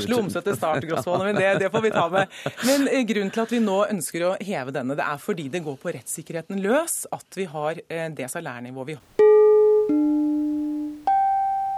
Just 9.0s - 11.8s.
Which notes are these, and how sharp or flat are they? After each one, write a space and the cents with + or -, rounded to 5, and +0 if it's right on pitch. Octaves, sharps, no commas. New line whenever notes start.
G#4 +40
D4 +35
G5 -5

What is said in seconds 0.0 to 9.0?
Slumsete start, Grosvold, men det, det får vi ta med. Men eh, grunnen til at vi nå ønsker å heve denne. Det er fordi det går på rettssikkerheten løs at vi har eh, det salærnivået vi